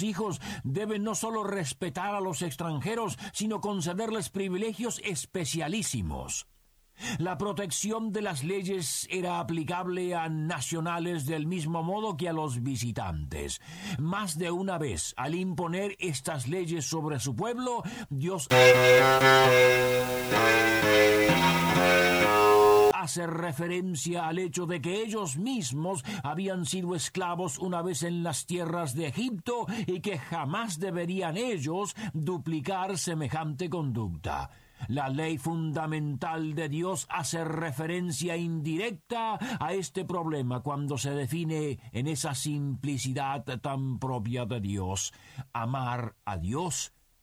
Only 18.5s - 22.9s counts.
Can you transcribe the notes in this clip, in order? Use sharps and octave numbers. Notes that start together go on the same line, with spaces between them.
B2
B2
C3
C3
B2
G#2
A2
G#2
E2
G#2
F2
G#2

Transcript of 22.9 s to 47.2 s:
hace referencia al hecho de que ellos mismos habían sido esclavos una vez en las tierras de Egipto y que jamás deberían ellos duplicar semejante conducta. La ley fundamental de Dios hace referencia indirecta a este problema cuando se define en esa simplicidad tan propia de Dios, amar a Dios